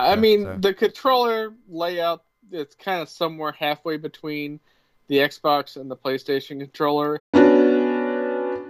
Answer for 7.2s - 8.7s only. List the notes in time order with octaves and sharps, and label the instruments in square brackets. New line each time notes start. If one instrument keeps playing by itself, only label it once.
[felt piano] B3 C#4 D4 F#4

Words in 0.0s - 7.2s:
I uh, mean, so- the controller layout it's kind of somewhere halfway between the Xbox and the PlayStation controller.